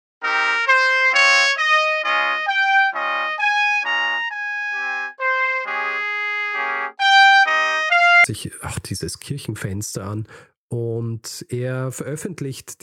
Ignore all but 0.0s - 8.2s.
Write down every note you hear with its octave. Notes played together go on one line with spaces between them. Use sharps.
C4 D#4 G4 A#4
C5
C4 F4 C#5
D#5
G#3 C#4 F4 D#5
G5
G3 C#4 F4 D#5
G#5
G#3 C#4 F4 A#5
G#5
C4 G4
C5
G#3 C#4 G4 G#4
A#3 C#4 G4
G5
C4 D#4 G4 D#5
F5